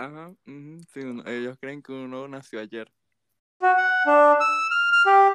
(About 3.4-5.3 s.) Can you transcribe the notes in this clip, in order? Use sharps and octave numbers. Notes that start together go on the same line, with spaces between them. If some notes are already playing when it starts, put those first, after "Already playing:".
F#4
F#5
D4
E6
F6
F6
G4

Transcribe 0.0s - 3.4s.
Ajá, sí, uno- ellos creen que uno nació ayer.